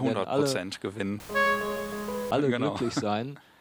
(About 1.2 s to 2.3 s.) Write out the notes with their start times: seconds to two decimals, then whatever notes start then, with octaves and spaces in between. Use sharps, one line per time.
1.29 G#3
1.35 C#5
1.45 G#3
1.61 G#3
1.76 G#3
1.92 G#3
2.08 B4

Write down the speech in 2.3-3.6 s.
alle genau. glücklich sein.